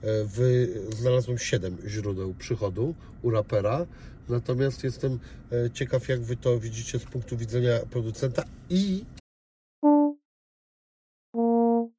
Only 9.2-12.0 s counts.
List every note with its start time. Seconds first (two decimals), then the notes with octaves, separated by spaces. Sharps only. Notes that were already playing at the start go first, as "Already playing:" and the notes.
9.84 D4
11.36 A#3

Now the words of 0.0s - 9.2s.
wy, znalazłem 7 źródeł przychodu u rapera. Natomiast jestem ciekaw, jak wy to widzicie z punktu widzenia producenta i